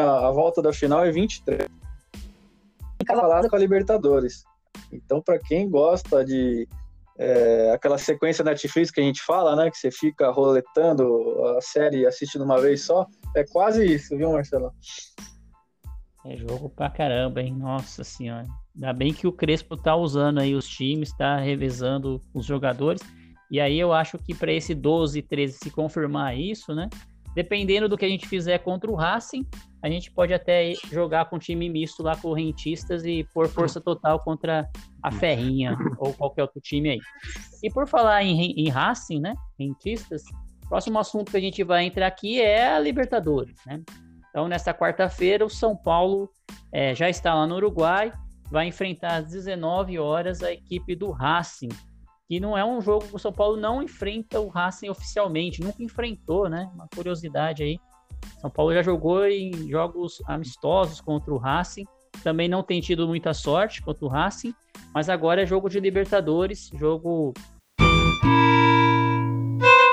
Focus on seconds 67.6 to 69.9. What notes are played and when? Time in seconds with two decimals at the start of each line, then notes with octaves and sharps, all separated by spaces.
67.79 G#1 E2 B2 D6
68.23 A#2 C#4 E4 A#4
69.60 B4 C5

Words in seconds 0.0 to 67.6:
A volta da final é 23. Falado com a Libertadores. Então, para quem gosta de é, aquela sequência Netflix que a gente fala, né? Que você fica roletando a série assistindo uma vez só, é quase isso, viu, Marcelo? É jogo pra caramba, hein? Nossa senhora. Ainda bem que o Crespo tá usando aí os times, tá revezando os jogadores. E aí eu acho que para esse 12 13 se confirmar isso, né? Dependendo do que a gente fizer contra o Racing, a gente pode até jogar com time misto lá com rentistas e pôr força total contra a Ferrinha ou qualquer outro time aí. E por falar em, em Racing, né? Rentistas, próximo assunto que a gente vai entrar aqui é a Libertadores, né? Então, nesta quarta-feira, o São Paulo é, já está lá no Uruguai, vai enfrentar às 19 horas a equipe do Racing, que não é um jogo que o São Paulo não enfrenta o Racing oficialmente, nunca enfrentou, né? Uma curiosidade aí. São Paulo já jogou em jogos amistosos contra o Racing, também não tem tido muita sorte contra o Racing, mas agora é jogo de Libertadores, jogo